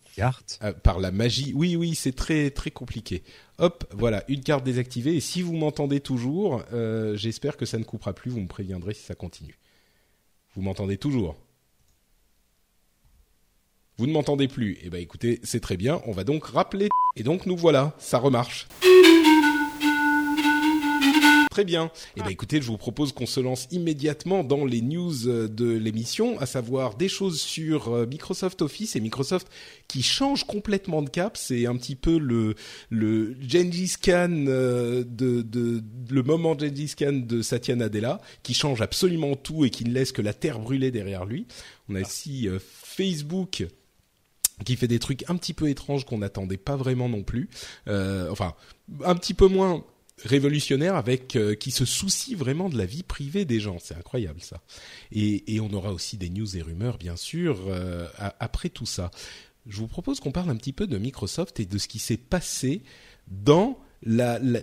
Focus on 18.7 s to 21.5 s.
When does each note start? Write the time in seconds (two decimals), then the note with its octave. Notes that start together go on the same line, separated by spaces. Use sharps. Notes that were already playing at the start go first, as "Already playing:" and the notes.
18.83 F#4
19.03 E4
19.23 D#4
19.42 D4
19.82 D4
20.37 D#4
20.42 D4
20.62 D#4
20.81 D4
21.01 C#4
21.13 D#4
21.21 D4